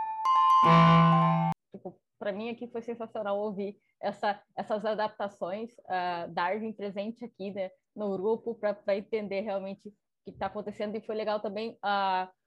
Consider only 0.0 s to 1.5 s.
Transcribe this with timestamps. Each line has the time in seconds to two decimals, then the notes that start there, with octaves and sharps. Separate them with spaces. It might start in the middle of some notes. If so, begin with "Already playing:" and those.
Already playing: A5
0.25 C6
0.36 A5
0.50 C6
0.64 E3 C6
1.12 G5
1.22 A5